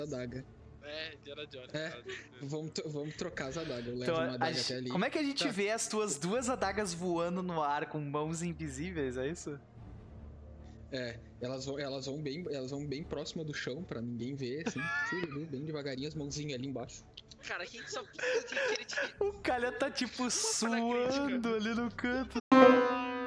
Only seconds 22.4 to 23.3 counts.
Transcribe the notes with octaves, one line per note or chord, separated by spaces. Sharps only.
C4
B3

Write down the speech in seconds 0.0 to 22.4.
as adagas. É, Indiana Jones. É, vamos, vamos trocar as adagas. Eu levo então, uma adaga até ali. Como é que a gente tá. vê as tuas duas adagas voando no ar com mãos invisíveis, é isso? É, elas vão, elas vão bem, elas vão bem próxima do chão para ninguém ver, assim, bem devagarinho, as mãozinhas ali embaixo. Cara, quem só O Calha tá tipo suando ali no canto.